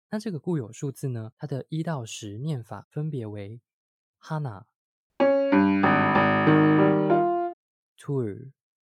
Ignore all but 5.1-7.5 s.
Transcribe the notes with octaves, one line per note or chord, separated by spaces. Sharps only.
C#4
G2
G#1
G#1
D#3
G3
F4